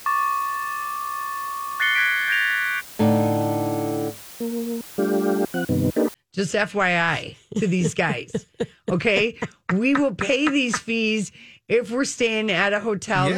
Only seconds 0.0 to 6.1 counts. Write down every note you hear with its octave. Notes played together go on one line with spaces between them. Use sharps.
C#6 D6 A6
F#6 A6 A#6 C7 C#7 G7
F#6 G#6 A#6 B6 D7 G7
G6 G#6 A#6 D7 F7
A2 D3 D#4
A#3
G3 A3 D4 F4 G4
F3 C4 F#5
G2 C3 D#3 B3
A#3 D4 D#4 G4 A4 B4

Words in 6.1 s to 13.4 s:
Just FYI to these guys, okay? We will pay these fees if we're staying at a hotel Yeah.